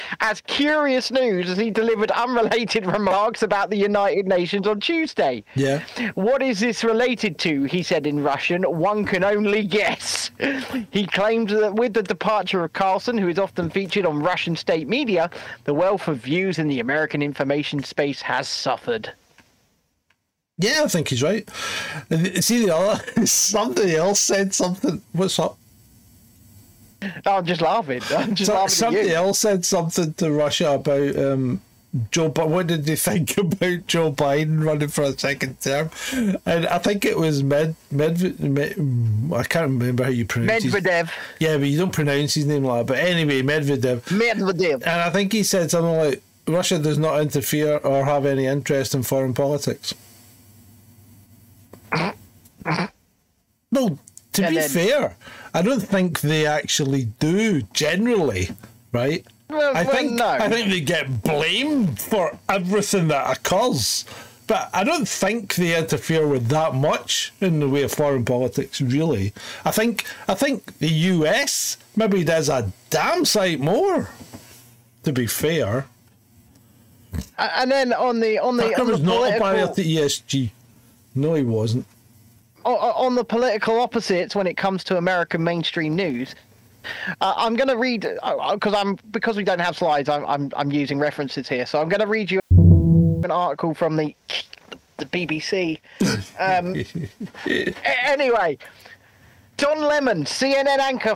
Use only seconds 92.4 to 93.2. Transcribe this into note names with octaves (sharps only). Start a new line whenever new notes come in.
F#2
E3
F#2
E3